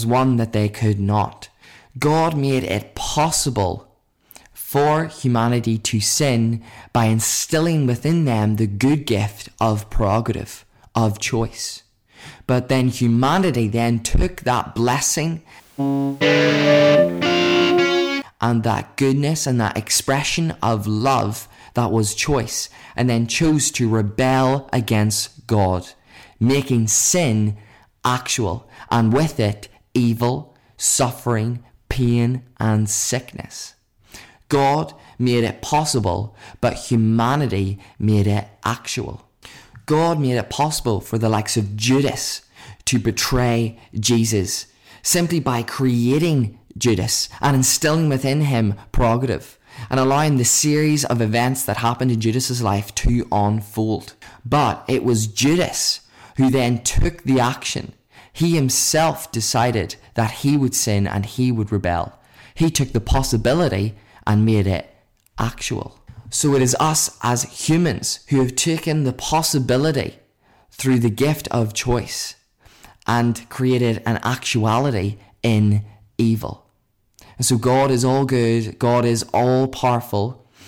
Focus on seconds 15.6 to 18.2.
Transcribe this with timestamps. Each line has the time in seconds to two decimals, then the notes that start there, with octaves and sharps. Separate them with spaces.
15.78 C#3
16.21 D3 G3 G#3 B4
16.64 D5
16.97 F2
17.22 D4 F4 F5
17.78 C#4